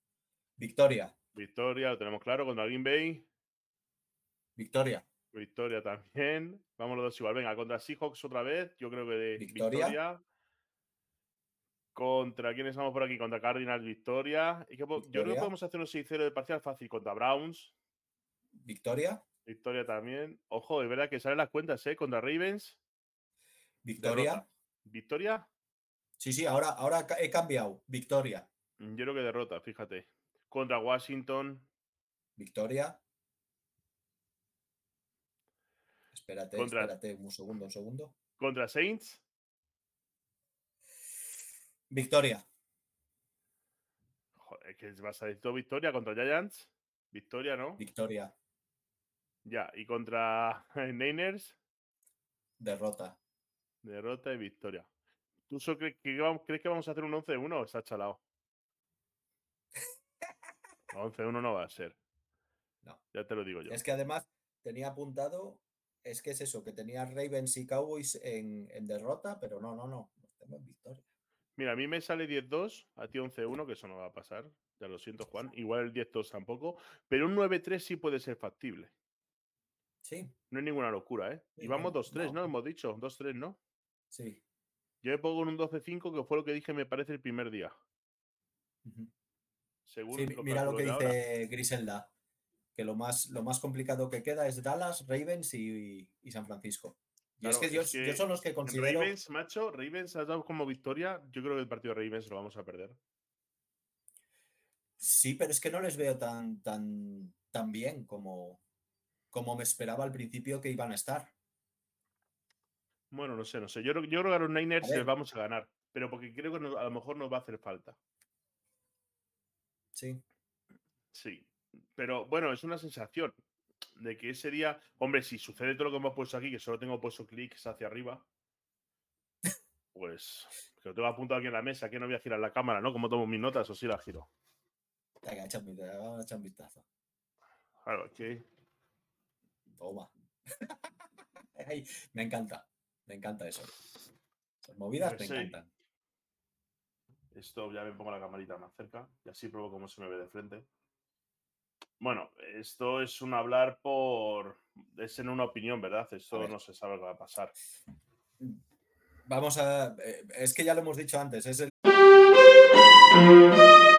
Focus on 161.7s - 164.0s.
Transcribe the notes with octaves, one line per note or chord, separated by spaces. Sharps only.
G4
C5
B5
F3
D#5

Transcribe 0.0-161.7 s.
Victoria, victoria, lo tenemos claro. Contra Green Bay, victoria. victoria también. Vamos los dos igual. Venga, contra Seahawks otra vez, yo creo que de Victoria. victoria. Contra quién estamos por aquí? Contra Cardinals, victoria. Y que yo creo que podemos hacer un 6-0 de parcial fácil contra Browns, Victoria, victoria también. Ojo, es verdad que salen las cuentas, ¿eh? Contra Ravens, victoria. Derrota. victoria. Sí, sí, ahora, ahora he cambiado. Victoria, Yo creo que derrota, fíjate. Contra Washington, victoria. Espérate, Contra- espérate, un segundo, un segundo. contra Saints, Victoria, Joder, que vas a decir todo victoria contra Giants, victoria, ¿no? victoria, Ya, y contra Niners, derrota. derrota y victoria. ¿Tú crees que, vamos, crees que vamos a hacer un 11-1 o está chalado? 11-1 no va a ser. No. Ya te lo digo yo. Es que además tenía apuntado, es que es eso, que tenía Ravens y Cowboys en, en derrota, pero no, no, no, los tengo en victoria. Mira, a mí me sale 10-2, a ti 11-1, que eso no va a pasar. Ya lo siento, Juan. Igual el 10-2 tampoco. Pero un 9-3 sí puede ser factible. Sí, No es ninguna locura, ¿eh? Sí, Y vamos no, 2-3, no. ¿no? Hemos dicho, 2-3, ¿no? sí. Yo me pongo en un 12-5, que fue lo que dije, me parece, el primer día. Ujú. Según Sí, lo mira lo que dice Griselda, que lo más, lo más complicado que queda es Dallas, Ravens y, y San Francisco. Y es que yo, es que yo son los que considero... Ravens, macho, Ravens has dado como victoria. Yo creo que el partido de Ravens lo vamos a perder. Sí, pero es que no les veo tan, tan, tan bien como, como me esperaba al principio que iban a estar. Bueno, no sé, no sé. Yo, creo- yo creo que a los Niners A les vamos a ganar. Pero porque creo que nos- a lo mejor nos va a hacer falta. Sí, Sí. Pero bueno, es una sensación de que ese día. Hombre, si sucede todo lo que hemos puesto aquí, que solo tengo puesto clics hacia arriba. Pues que lo tengo apuntado aquí en la mesa, que no voy a girar la cámara, ¿no? Como tomo mis notas, o sí la giro. venga, echa un, vista- vamos a echar un vistazo. Claro, que Toma. Me encanta, me encanta eso. Las movidas Pues me sí. encantan. Esto ya me pongo la camarita más cerca y así pruebo cómo se me ve de frente. Bueno, esto es un hablar por. Es en una opinión, ¿verdad? Esto no se sabe qué va a pasar. Vamos a. eh, Es que ya lo hemos dicho antes, es